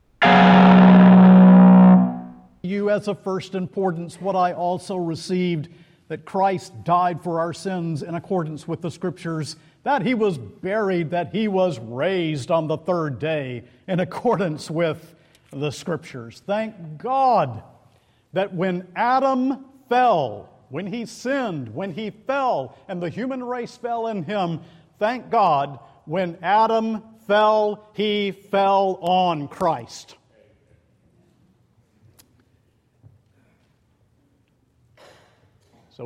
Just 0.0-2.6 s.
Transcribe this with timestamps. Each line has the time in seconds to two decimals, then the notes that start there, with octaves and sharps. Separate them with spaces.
0.23 F#3 B3 G#4 F5